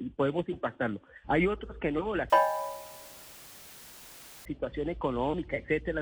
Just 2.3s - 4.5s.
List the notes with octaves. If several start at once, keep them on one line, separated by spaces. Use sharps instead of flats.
C#5 D#5 G5 G#5 B5